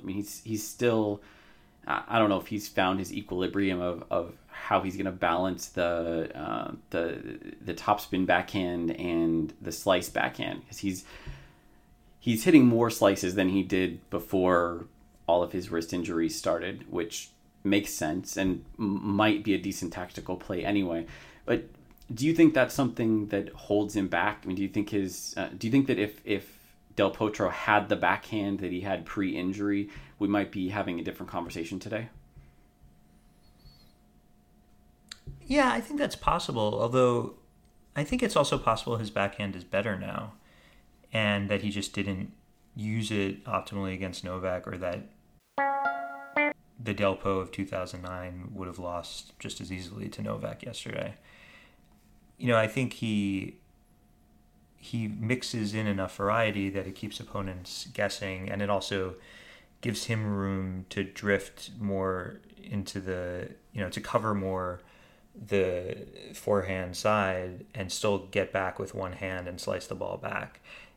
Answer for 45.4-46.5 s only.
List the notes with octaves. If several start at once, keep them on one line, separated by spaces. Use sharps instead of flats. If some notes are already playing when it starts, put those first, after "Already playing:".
C#4
F5
D4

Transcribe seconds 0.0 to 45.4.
I mean, he's he's still I don't know if he's found his equilibrium of, of how he's going to balance the uh, the the topspin backhand and the slice backhand because he's he's hitting more slices than he did before all of his wrist injuries started, which makes sense and might be a decent tactical play anyway. But do you think that's something that holds him back? I mean, do you think his uh, do you think that if if Del Potro had the backhand that he had pre-injury, we might be having a different conversation today? Yeah, I think that's possible. Although I think it's also possible his backhand is better now, and that he just didn't use it optimally against Novak, or that